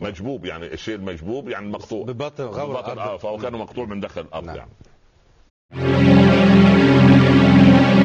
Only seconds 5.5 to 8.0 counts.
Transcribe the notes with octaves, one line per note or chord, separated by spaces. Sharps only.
F2 C3 G3 C#4